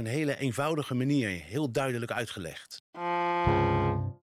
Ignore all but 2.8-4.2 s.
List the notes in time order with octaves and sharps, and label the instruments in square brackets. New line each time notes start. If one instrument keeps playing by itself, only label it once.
[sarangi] F3
[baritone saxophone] C#2 [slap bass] G2 C3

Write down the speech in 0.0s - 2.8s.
hele eenvoudige manier heel duidelijk uitgelegd.